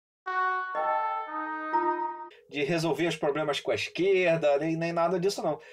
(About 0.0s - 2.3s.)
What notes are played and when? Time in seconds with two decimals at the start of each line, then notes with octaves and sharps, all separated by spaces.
0.27 F#4
0.75 A4 D#5 G5
1.29 D#4
1.73 F4 A#5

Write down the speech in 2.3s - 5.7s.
de resolver os problemas com a esquerda, nem, nem nada disso, não.